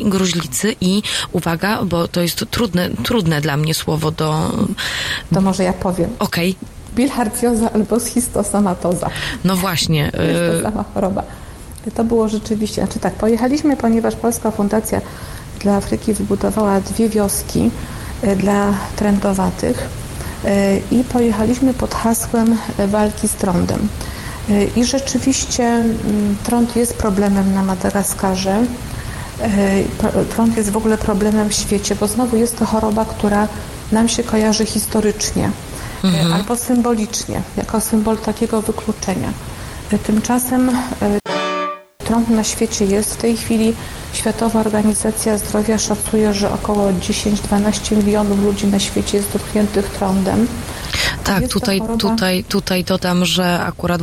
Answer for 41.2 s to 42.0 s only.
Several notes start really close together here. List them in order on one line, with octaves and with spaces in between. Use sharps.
A3 F#3 D4